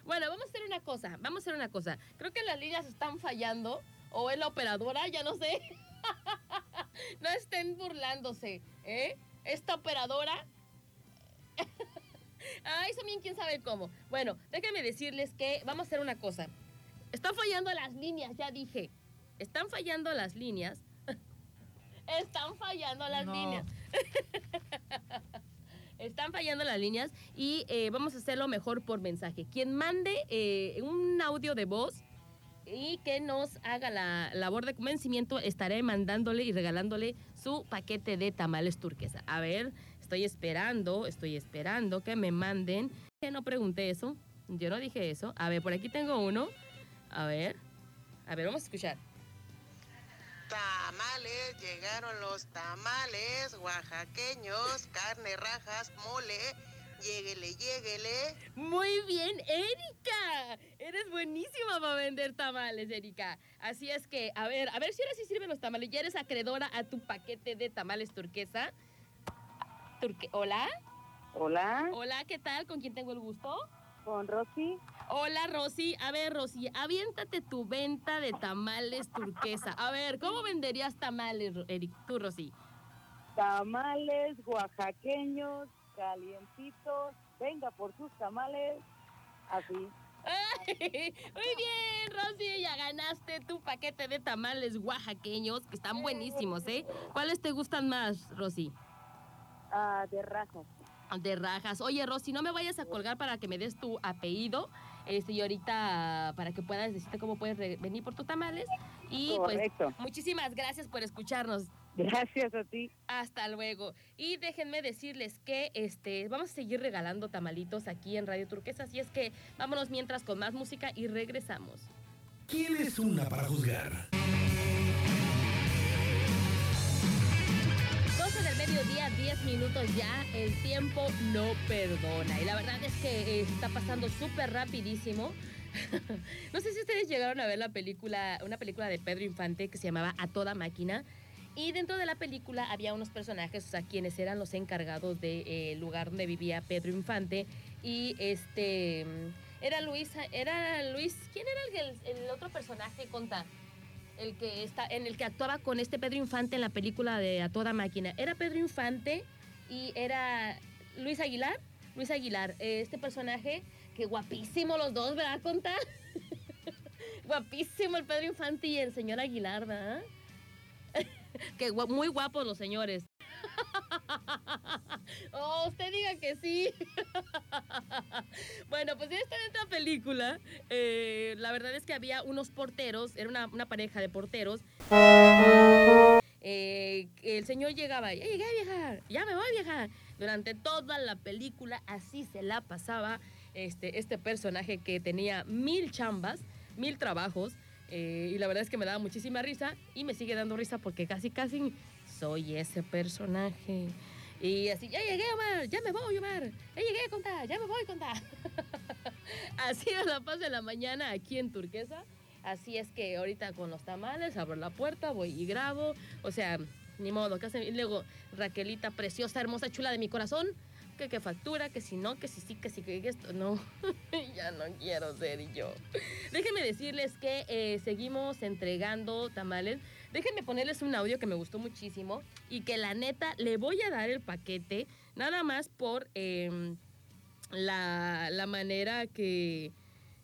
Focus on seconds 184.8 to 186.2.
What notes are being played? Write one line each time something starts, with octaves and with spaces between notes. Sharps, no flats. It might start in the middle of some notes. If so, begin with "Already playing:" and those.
G#3 E5
A3 D#5
A#3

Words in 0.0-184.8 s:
Bueno, vamos a hacer una cosa. Vamos a hacer una cosa. Creo que las líneas están fallando. O es la operadora, ya no sé. no estén burlándose, ¿eh? Esta operadora. Ay, eso bien quién sabe cómo. Bueno, déjenme decirles que vamos a hacer una cosa. Están fallando las líneas, ya dije. Están fallando las líneas. Están fallando las No. líneas. Están fallando las líneas y eh, vamos a hacerlo mejor por mensaje. Quien mande eh, un audio de voz y que nos haga la labor de convencimiento, estaré mandándole y regalándole su paquete de tamales turquesa. A ver, estoy esperando, estoy esperando que me manden. Que no pregunté eso, yo no dije eso. A ver, por aquí tengo uno. A ver, a ver, vamos a escuchar. Tamales, llegaron los tamales oaxaqueños, carne rajas, mole, lléguele, lléguele. Muy bien, Erika. Eres buenísima para vender tamales, Erika. Así es que, a ver, a ver si ahora sí sirven los tamales. Ya eres acreedora a tu paquete de tamales turquesa. Turque Hola. Hola, Hola, ¿qué tal? ¿Con quién tengo el gusto? Con Rosy. Hola, Rosy. A ver, Rosy, aviéntate tu venta de tamales turquesa. A ver, ¿cómo venderías tamales, Eric? Tú, Rosy. Tamales oaxaqueños, calientitos. Venga por sus tamales. Así. Ay, Muy bien, Rosy, ya ganaste tu paquete de tamales oaxaqueños, que están buenísimos, ¿eh? ¿Cuáles te gustan más, Rosy? ah, de rajas. De rajas. Oye, Rosy, no me vayas a colgar para que me des tu apellido. Este, y ahorita para que puedas decirte cómo puedes venir por tus tamales. Y Correcto. pues, muchísimas gracias por escucharnos. Gracias a ti. Hasta luego. Y déjenme decirles que este, vamos a seguir regalando tamalitos aquí en Radio Turquesa. Así es que vámonos mientras con más música y regresamos. ¿Quién es una para juzgar? Mediodía, 10 minutos ya, el tiempo no perdona. Y la verdad es que eh, está pasando súper rapidísimo. no sé si ustedes llegaron a ver la película, una película de Pedro Infante que se llamaba A Toda Máquina. Y dentro de la película había unos personajes, o sea, quienes eran los encargados del lugar donde vivía Pedro Infante. Y este, era Luis, era Luis, ¿quién era el, el otro personaje, Conta? El que está en el que actuaba con este Pedro Infante en la película de A toda máquina. Era Pedro Infante y era Luis Aguilar. Luis Aguilar, este personaje que guapísimo los dos, ¿verdad, Conta? guapísimo el Pedro Infante y el señor Aguilar, ¿verdad? que muy guapos los señores. oh, usted diga que sí. bueno, pues en esta, película, eh, la verdad es que había unos porteros, era una, una pareja de porteros.